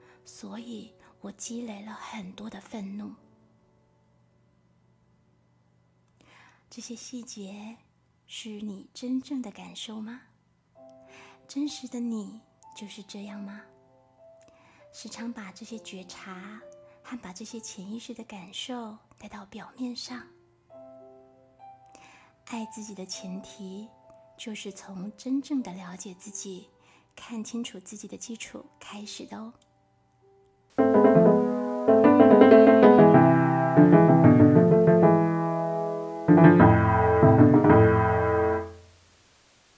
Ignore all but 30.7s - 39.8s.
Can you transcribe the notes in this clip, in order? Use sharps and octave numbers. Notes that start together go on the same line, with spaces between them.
A3 C4
G#3 B3
A3 C4
F3 A3
G#3 B3
A3 C4
B3 D4
A3 C4
G#3 B3
A3 C4
A3 C4
A3 C4
G#3 B3
E3 G#3
C3 E3
D3 F3
E3 G#3
C3 E3
B2 D3
B2 D3
F3 A3
F3 A3
F3 A3
E3 G#3
D3 F3
E3
D3 F3
F2 A2
A2 C3
B2 D3
G#2
G#2
F2 A2